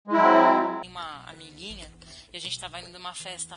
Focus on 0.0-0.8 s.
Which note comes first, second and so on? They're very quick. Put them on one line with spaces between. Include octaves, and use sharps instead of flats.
G#3 E4 F#3 C4